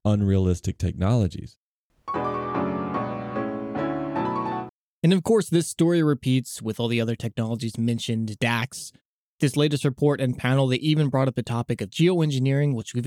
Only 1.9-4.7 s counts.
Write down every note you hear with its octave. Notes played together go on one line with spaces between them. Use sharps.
C#6
E2 B2 G#3 D4 B5
D6
C#6
F#2 C#3 F#3 A3 D4 D6
C#2 B2 F#3 B3 D4 C#6
A2 G#3 C#4 E4
D2 D3 A3 C#4 E4
B2 F#3 A3 E4 A5
B5
C#6
A5
F#5